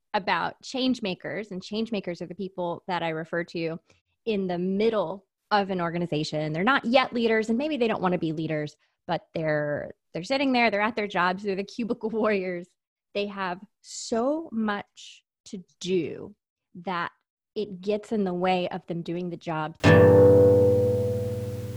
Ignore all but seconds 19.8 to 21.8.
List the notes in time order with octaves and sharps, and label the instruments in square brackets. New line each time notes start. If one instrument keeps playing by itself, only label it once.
[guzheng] G2 A#2 E3 A3